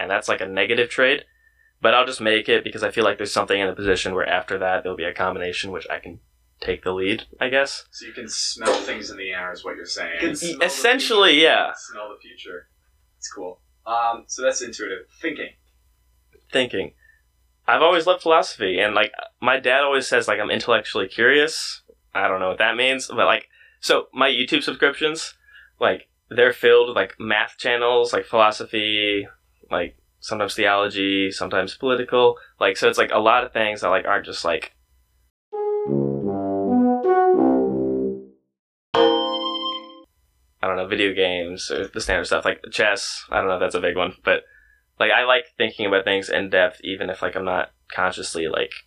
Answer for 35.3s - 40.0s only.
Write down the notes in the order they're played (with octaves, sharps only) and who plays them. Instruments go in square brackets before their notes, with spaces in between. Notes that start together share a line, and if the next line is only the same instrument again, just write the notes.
[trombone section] G#4
C#2
G2
B3
F#4
C2
C2
[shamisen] A#3 [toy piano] D4 E4 C5 [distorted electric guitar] C6